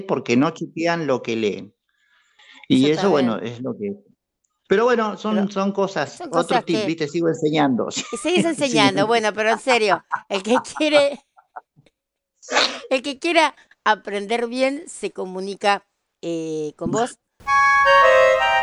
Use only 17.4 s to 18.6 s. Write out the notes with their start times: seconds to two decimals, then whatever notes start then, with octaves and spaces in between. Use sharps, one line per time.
17.47 G#5 C#6
17.86 C#5 A#5 G6
18.02 C5 D#5 E5
18.40 G5 A#5